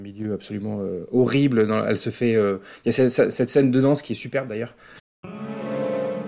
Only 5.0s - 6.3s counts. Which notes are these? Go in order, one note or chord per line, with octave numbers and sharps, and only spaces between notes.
C#3 F#3 G#3 A3
D2 A#2 C5